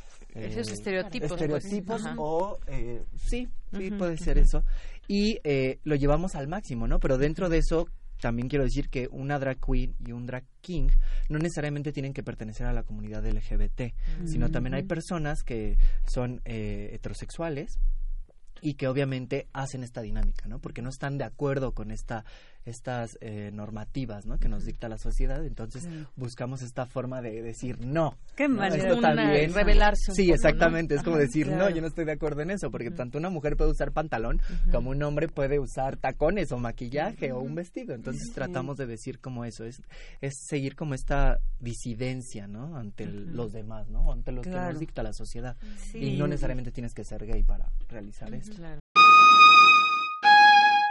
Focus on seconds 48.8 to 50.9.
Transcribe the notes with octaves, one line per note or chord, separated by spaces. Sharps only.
D#6
G#5